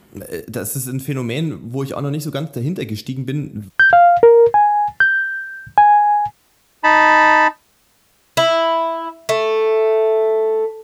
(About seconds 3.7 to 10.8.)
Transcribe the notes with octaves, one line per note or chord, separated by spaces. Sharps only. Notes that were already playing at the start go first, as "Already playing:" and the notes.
G6
F5
A#4
G#5
G6
G#5
D#4 A5 B5
E4
A3